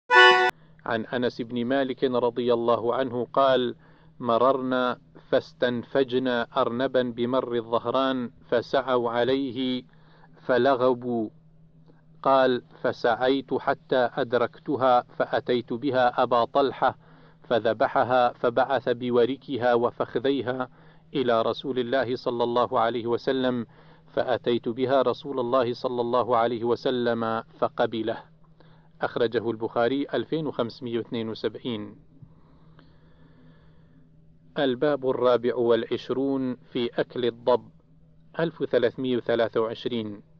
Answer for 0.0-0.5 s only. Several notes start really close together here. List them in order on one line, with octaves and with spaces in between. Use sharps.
B4 A5 F#4 B5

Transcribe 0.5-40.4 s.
عن أنس بن مالك رضي الله عنه قال مررنا فاستنفجنا أرنبا بمر الظهران فسعوا عليه فلغبوا. قال فسعيت حتى أدركتها فأتيت بها أبا طلحة فذبحها فبعث بوركها وفخذيها إلى رسول الله صلى الله عليه وسلم فأتيت بها رسول الله صلى الله عليه وسلم فقبله. أخرجه البخاري 2572 الباب الرابع والعشرون في أكل الضب 1323